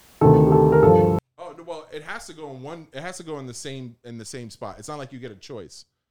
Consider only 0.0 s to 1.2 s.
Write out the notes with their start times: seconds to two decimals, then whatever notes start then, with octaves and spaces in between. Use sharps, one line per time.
0.21 D2 C3 D#3 A4
0.47 G4
0.52 A4
0.72 A#4
0.82 G2 F3 A4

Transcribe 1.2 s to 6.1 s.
Oh no, well, it has to go in one. It has to go in the same in the same spot. It's not like you get a choice.